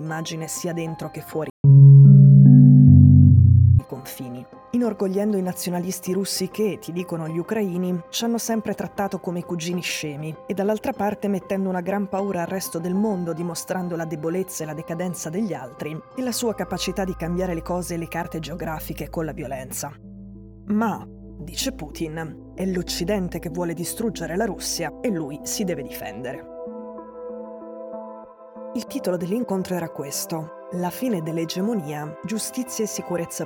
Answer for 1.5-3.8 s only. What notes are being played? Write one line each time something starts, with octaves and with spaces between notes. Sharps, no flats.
C#3
G3
B3
F#2
B2